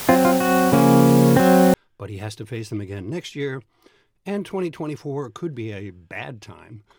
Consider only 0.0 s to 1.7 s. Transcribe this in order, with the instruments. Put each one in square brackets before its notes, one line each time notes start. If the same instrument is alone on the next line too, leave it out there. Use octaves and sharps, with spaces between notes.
[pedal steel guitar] F#3 C4 F4
F4
F#4
C#3 F3 A#3 C#4
F#3 C4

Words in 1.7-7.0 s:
but he has to face them again next year. And 2024 could be a bad time